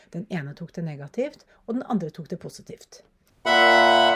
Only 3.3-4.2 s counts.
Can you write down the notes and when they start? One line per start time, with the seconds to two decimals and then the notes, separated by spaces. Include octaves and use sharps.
3.46 A#2 E5 F#5 B5